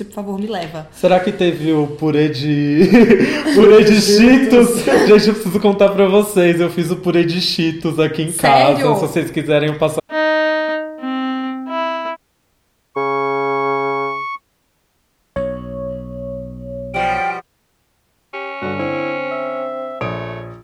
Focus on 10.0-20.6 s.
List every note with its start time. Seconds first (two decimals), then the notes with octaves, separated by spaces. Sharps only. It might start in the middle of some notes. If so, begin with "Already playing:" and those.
10.11 D#4
11.00 C4
11.69 E4
12.96 C#3 C#6
15.36 B1 C#5
16.94 B2 F3 G3 G5
18.34 C#4 G4
18.62 G2 D3 F#4
18.79 D3 C4 E4
19.31 E5
20.01 A#1 A3 C#5 D#6 D7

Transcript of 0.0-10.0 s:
por favor, me leva. Será que teve o purê de. purê de Cheetos? Gente, eu preciso contar pra vocês. Eu fiz o purê de Cheetos aqui em Sério? casa. Se vocês quiserem, eu passo